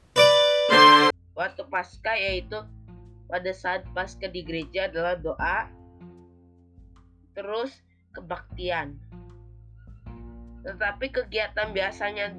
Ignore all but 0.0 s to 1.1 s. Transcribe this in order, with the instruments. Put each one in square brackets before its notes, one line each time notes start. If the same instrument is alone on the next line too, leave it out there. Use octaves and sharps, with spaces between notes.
[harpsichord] B4 D5 D6
[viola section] D3 C5 C6